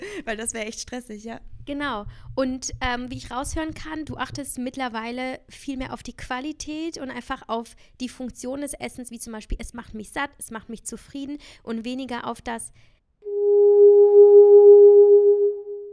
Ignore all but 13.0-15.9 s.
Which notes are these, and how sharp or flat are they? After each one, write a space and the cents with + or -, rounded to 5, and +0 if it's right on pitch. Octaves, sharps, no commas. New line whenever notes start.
G#4 -30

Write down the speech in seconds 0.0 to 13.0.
weil das wäre echt stressig, ja. Genau. Und ähm, wie ich raushören kann, du achtest mittlerweile viel mehr auf die Qualität und einfach auf die Funktion des Essens, wie zum Beispiel, es macht mich satt, es macht mich zufrieden und weniger auf das,